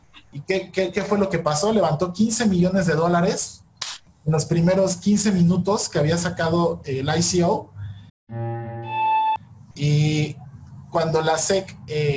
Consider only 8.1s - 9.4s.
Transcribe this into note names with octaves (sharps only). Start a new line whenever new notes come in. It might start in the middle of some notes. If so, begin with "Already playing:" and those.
A#2
A5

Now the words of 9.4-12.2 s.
Y cuando la SEC